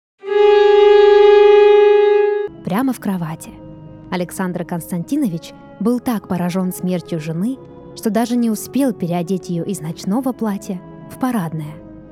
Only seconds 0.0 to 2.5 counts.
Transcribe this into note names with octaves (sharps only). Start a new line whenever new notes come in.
G4 G#4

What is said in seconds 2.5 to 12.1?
прямо в кровати. Александр Константинович был так поражен смертью жены, что даже не успел переодеть ее из ночного платья в парадное.